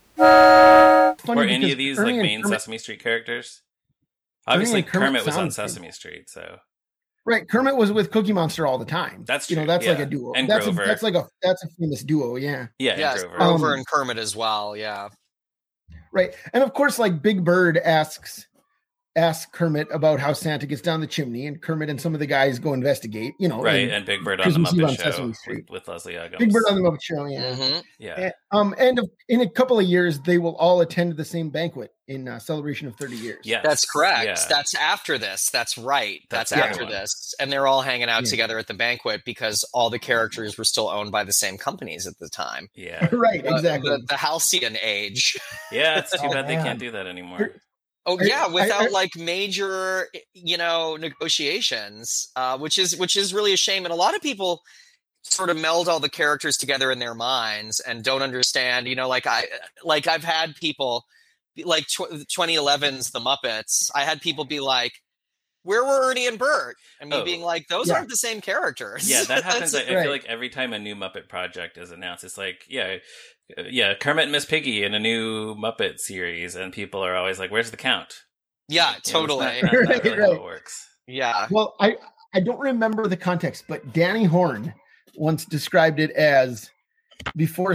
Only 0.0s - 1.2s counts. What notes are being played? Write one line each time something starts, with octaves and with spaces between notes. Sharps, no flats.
D#4 C#5 F#5 F6